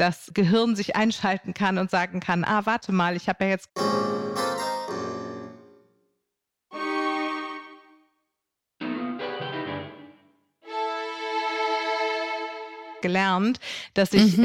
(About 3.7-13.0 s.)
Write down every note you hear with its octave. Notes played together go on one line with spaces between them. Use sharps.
A#1 D#2 G#2 F3 C4 C#4
A#3 C4 F4 A4 B4 C5
D#4 C5 A#5
A#1 F#2
D#4 G4 C#6
F#3 A3 B3 D#4
B3 F4
G4 G#4 B4 C#5 D5 F#5
C#3 F3 G4 G5
D#4 E4 G4 B4 D#5
G2 D3 A3 D4 G#4
E4 A4